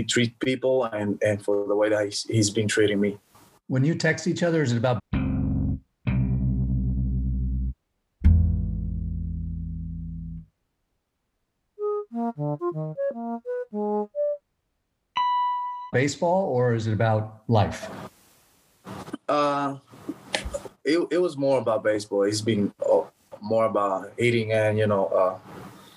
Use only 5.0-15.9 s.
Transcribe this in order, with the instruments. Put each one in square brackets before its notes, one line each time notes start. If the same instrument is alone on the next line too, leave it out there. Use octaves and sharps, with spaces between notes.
[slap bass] F#1 C#2 A2 C4
B1 C3 G3
[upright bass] G#1 E2
[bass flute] G#4
A#3
D3
F4
D#3
C#5
A#3
B4
G#3
D5
[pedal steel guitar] B5